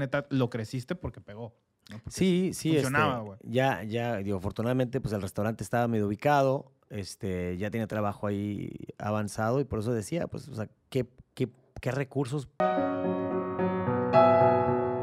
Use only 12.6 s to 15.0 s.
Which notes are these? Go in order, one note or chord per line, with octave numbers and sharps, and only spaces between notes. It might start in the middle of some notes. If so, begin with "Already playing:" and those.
Already playing: F#3 D#5 F#5
C#4
F#3
F#3
F#3
B2
B2 E5 G#5
B2
B2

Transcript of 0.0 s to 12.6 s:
neta lo creciste porque pegó. ¿no? Porque- Sí, sí. Funcionaba, este, güey. ya, ya, digo, afortunadamente, pues el restaurante estaba medio ubicado, este, ya tenía trabajo ahí avanzado y por eso decía, pues, o sea, ¿qué, qué, qué recursos